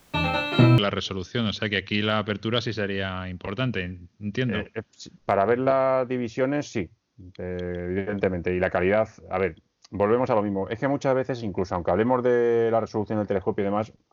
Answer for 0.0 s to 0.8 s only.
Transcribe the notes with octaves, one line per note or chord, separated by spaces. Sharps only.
E2 D4
C4
D4
F4
B2 C4 E4